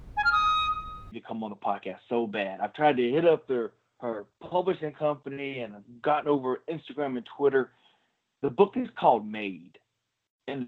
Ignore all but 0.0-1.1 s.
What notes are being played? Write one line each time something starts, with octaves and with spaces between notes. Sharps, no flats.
G#5
F6
D#6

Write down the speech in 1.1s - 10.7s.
to come on the podcast so bad. I've tried to hit up their her publishing company and I've gotten over Instagram and Twitter. The book is called Maid, and